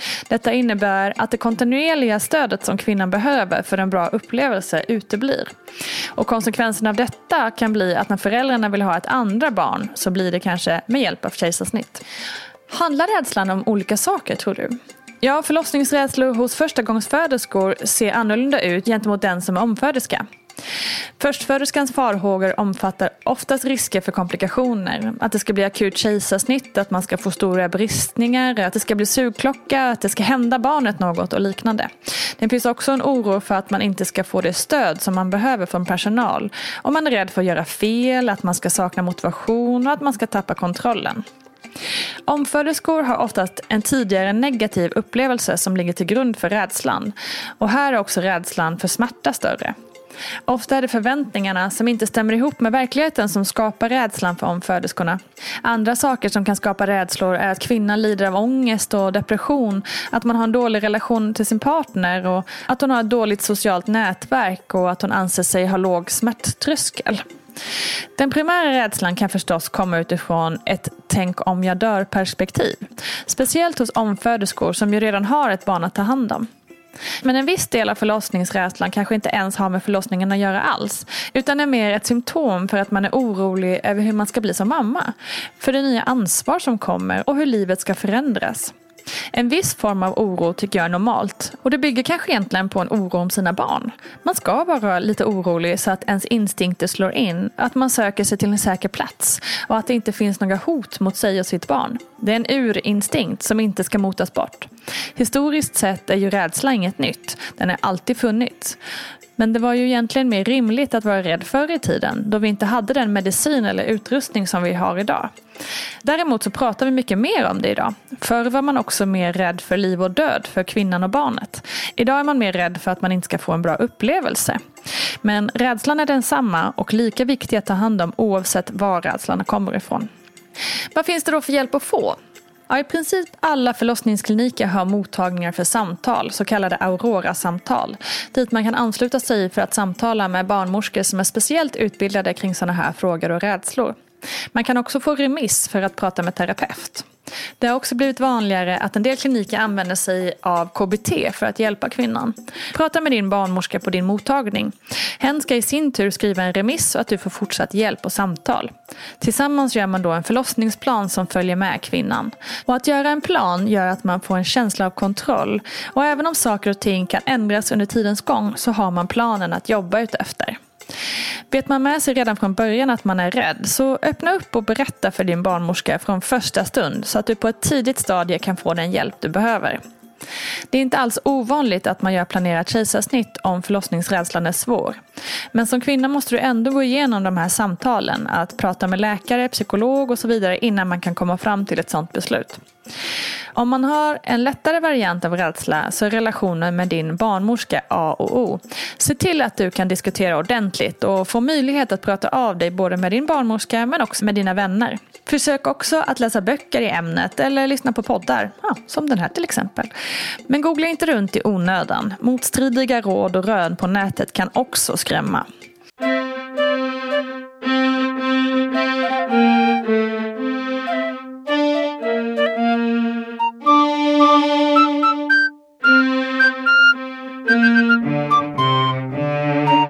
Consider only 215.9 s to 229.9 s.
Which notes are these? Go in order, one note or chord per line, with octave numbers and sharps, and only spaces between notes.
C4 E5
C4 D5
D5
C4
C4
C4 E5
F5
G5
F5
A#3 G5
A3
C4
F5
E5
D4 D5
E5
A#3 E5
D5
E5
A#3 F5
A#5
D4 D6
D6
E6
E6
G6
C4 F6
G6
F6
C4
A#3 G6
G6
G6
F6
D3
D6
C3 C6
D3
A#5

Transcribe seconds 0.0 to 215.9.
Detta innebär att det kontinuerliga stödet som kvinnan behöver för en bra upplevelse uteblir. Och konsekvensen av detta kan bli att när föräldrarna vill ha ett andra barn så blir det kanske med hjälp av kejsarsnitt. Handlar rädslan om olika saker tror du? Ja, förlossningsrädslor hos förstagångsföderskor ser annorlunda ut gentemot den som är omföderska. Förstföderskans farhågor omfattar oftast risker för komplikationer. Att det ska bli akut kejsarsnitt, att man ska få stora bristningar, att det ska bli sugklocka, att det ska hända barnet något och liknande. Det finns också en oro för att man inte ska få det stöd som man behöver från personal. Om man är rädd för att göra fel, att man ska sakna motivation och att man ska tappa kontrollen. Omföderskor har oftast en tidigare negativ upplevelse som ligger till grund för rädslan. Och här är också rädslan för smärta större. Ofta är det förväntningarna som inte stämmer ihop med verkligheten som skapar rädslan för omföderskorna. Andra saker som kan skapa rädslor är att kvinnan lider av ångest och depression, att man har en dålig relation till sin partner och att hon har ett dåligt socialt nätverk och att hon anser sig ha låg smärttröskel. Den primära rädslan kan förstås komma utifrån ett tänk om jag dör perspektiv. Speciellt hos omföderskor som ju redan har ett barn att ta hand om. Men en viss del av förlossningsrädslan kanske inte ens har med förlossningen att göra alls. Utan är mer ett symptom för att man är orolig över hur man ska bli som mamma. För det nya ansvar som kommer och hur livet ska förändras. En viss form av oro tycker jag är normalt. Och det bygger kanske egentligen på en oro om sina barn. Man ska vara lite orolig så att ens instinkter slår in. Att man söker sig till en säker plats. Och att det inte finns några hot mot sig och sitt barn. Det är en urinstinkt som inte ska motas bort. Historiskt sett är ju rädsla inget nytt. Den har alltid funnits. Men det var ju egentligen mer rimligt att vara rädd förr i tiden då vi inte hade den medicin eller utrustning som vi har idag. Däremot så pratar vi mycket mer om det idag. Förr var man också mer rädd för liv och död för kvinnan och barnet. Idag är man mer rädd för att man inte ska få en bra upplevelse. Men rädslan är densamma och lika viktig att ta hand om oavsett var rädslan kommer ifrån. Vad finns det då för hjälp att få? Ja, I princip alla förlossningskliniker har mottagningar för samtal, så kallade Aurora-samtal. Dit man kan ansluta sig för att samtala med barnmorskor som är speciellt utbildade kring sådana här frågor och rädslor. Man kan också få remiss för att prata med terapeut. Det har också blivit vanligare att en del kliniker använder sig av KBT för att hjälpa kvinnan. Prata med din barnmorska på din mottagning. Hen ska i sin tur skriva en remiss så att du får fortsatt hjälp och samtal. Tillsammans gör man då en förlossningsplan som följer med kvinnan. Och att göra en plan gör att man får en känsla av kontroll. Och även om saker och ting kan ändras under tidens gång så har man planen att jobba utefter. Vet man med sig redan från början att man är rädd, så öppna upp och berätta för din barnmorska från första stund så att du på ett tidigt stadie kan få den hjälp du behöver. Det är inte alls ovanligt att man gör planerat kejsarsnitt om förlossningsrädslan är svår. Men som kvinna måste du ändå gå igenom de här samtalen, att prata med läkare, psykolog och så vidare innan man kan komma fram till ett sådant beslut. Om man har en lättare variant av rädsla så är relationen med din barnmorska A och O. Se till att du kan diskutera ordentligt och få möjlighet att prata av dig både med din barnmorska men också med dina vänner. Försök också att läsa böcker i ämnet eller lyssna på poddar, ja, som den här till exempel. Men googla inte runt i onödan. Motstridiga råd och rön på nätet kan också skrämma.